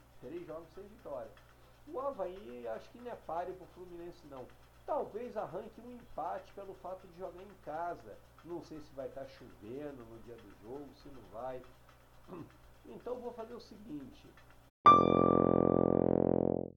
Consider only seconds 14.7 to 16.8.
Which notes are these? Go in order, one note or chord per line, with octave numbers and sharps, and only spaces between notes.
F1 D6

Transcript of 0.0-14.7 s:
três jogos sem vitória. O Havaí acho que não é páreo para o Fluminense não. Talvez arranque um empate pelo fato de jogar em casa. Não sei se vai estar tá chovendo no dia do jogo, se não vai. Então vou fazer o seguinte.